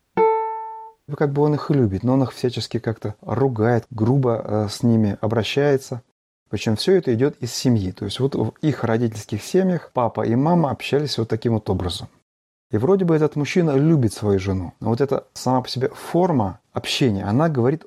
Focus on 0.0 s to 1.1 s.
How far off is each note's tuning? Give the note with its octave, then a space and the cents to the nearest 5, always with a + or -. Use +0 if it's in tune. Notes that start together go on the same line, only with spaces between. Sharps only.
A4 +15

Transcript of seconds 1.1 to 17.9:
бы как бы он их любит, но он их всячески как-то ругает, грубо э, с ними обращается. Причем все это идет из семьи. То есть вот в их родительских семьях папа и мама общались вот таким вот образом. И вроде бы этот мужчина любит свою жену. Но вот эта сама по себе форма общения, она говорит